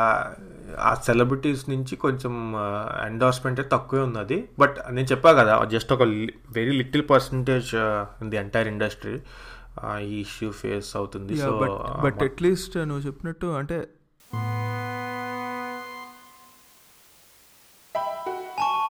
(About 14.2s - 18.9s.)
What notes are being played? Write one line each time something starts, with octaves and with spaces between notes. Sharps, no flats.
A2 B3 C6
E5 G5 B5
F#4
G#5 A5 C#6